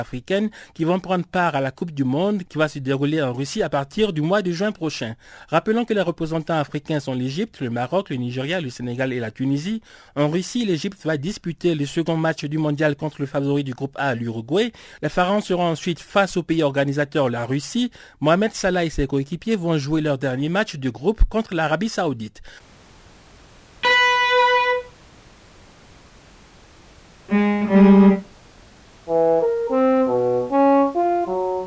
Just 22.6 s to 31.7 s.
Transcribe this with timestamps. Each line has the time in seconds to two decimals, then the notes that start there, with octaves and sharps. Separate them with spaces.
23.85 B4
27.30 G#3
27.68 G3 G#3
29.08 E3
29.42 A#4
29.71 C4
30.08 B2
30.52 C#4
30.96 F4
31.27 F#3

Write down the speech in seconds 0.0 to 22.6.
africaines qui vont prendre part à la Coupe du Monde qui va se dérouler en Russie à partir du mois de juin prochain. Rappelons que les représentants africains sont l'Égypte, le Maroc, le Nigeria, le Sénégal et la Tunisie. En Russie, l'Égypte va disputer le second match du mondial contre le favori du groupe A, l'Uruguay. Les Pharaons seront ensuite face au pays organisateur, la Russie. Mohamed Salah et ses coéquipiers vont jouer leur dernier match de groupe contre l'Arabie Saoudite.